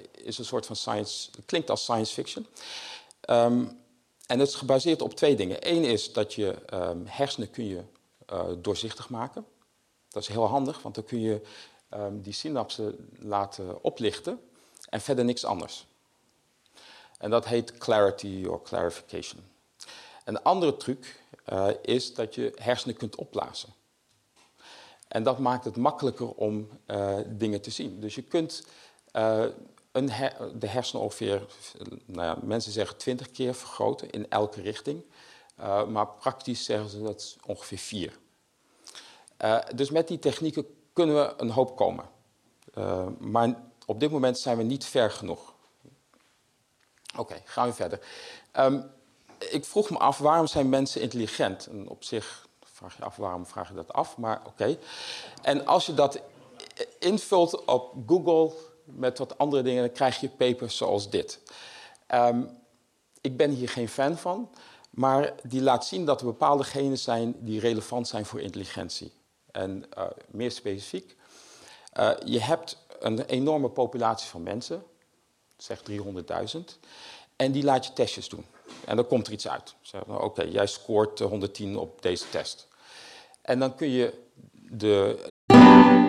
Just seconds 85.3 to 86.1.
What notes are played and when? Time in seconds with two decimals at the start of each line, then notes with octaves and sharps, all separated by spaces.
85.50 G4
85.54 B3
85.57 F#3
85.61 D4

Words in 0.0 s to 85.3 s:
is een soort van science, klinkt als science fiction. Um, en dat is gebaseerd op twee dingen. Eén is dat je um, hersenen kun je uh, doorzichtig maken. Dat is heel handig, want dan kun je um, die synapsen laten oplichten en verder niks anders. En dat heet clarity of clarification. Een andere truc uh, is dat je hersenen kunt opblazen. En dat maakt het makkelijker om uh, dingen te zien. Dus je kunt uh, een de hersenen ongeveer, nou ja, mensen zeggen 20 keer vergroten in elke richting. Maar praktisch zeggen ze dat ongeveer vier. dus met die technieken kunnen we een hoop komen. maar op dit moment zijn we niet ver genoeg. Oké, gaan we verder. Um, ik vroeg me af, waarom zijn mensen intelligent? En op zich vraag je af, waarom vraag je dat af? Maar oké. En als je dat invult op Google met wat andere dingen, dan krijg je papers zoals dit. Um, ik ben hier geen fan van, maar die laat zien dat er bepaalde genen zijn die relevant zijn voor intelligentie. En uh, meer specifiek, uh, je hebt een enorme populatie van mensen, zeg 300.000, en die laat je testjes doen. En dan komt er iets uit. Zeg, nou, Oké, jij scoort 110 op deze test. En dan kun je de